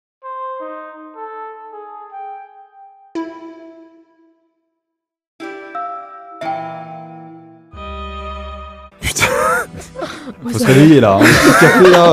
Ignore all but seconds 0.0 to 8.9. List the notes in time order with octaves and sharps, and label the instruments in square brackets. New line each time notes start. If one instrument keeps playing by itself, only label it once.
[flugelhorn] C5
D#4
A4
G#4
G5
[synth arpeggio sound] E4
[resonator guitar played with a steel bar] E4 G4 D5
[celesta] F5 E6
[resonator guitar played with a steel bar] A#2 E3 [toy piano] E5 G5
[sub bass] C#2 [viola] G3 D#5